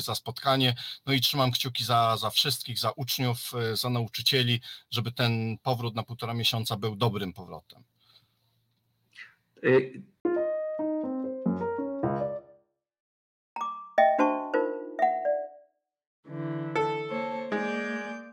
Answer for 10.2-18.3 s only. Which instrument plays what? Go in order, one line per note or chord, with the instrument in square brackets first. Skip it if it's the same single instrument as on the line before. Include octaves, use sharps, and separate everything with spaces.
[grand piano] F4
D#5
D#4
C4
C5
F#2
A#4
C#4
C#2
D5
[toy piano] A#5 D6
D#5 E5 G5
D4 F#4 C5 A5 C#6
D#4 F4 A#4 C5
E5 F#5
D5
[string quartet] D3 E3
[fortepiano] A4
[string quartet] A#3 C5 C#5
[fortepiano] G#3 [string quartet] A#3 D5 G6